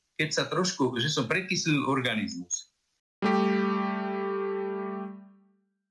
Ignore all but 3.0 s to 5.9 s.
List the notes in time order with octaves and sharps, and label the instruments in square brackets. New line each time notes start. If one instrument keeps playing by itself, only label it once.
[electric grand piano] G3 A3 G4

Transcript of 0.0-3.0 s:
keď sa trošku, že som prekyslil organizmus.